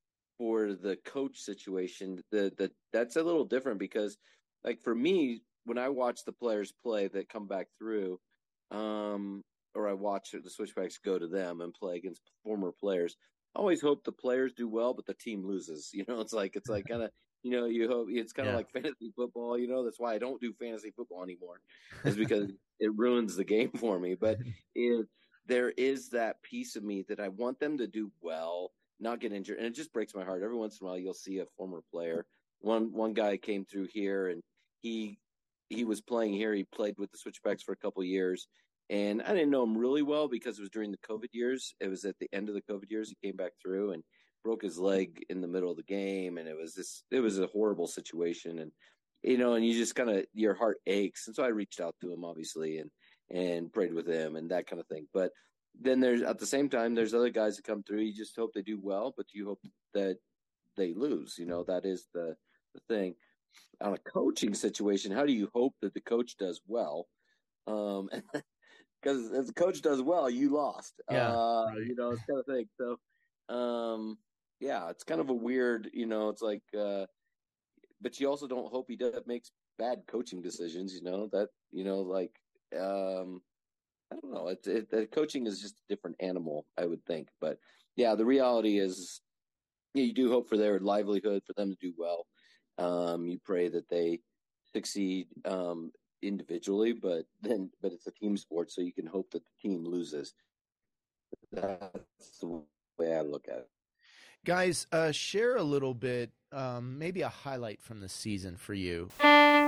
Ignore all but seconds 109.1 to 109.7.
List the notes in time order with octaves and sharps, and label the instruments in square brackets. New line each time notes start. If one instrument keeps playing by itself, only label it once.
[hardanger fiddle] D4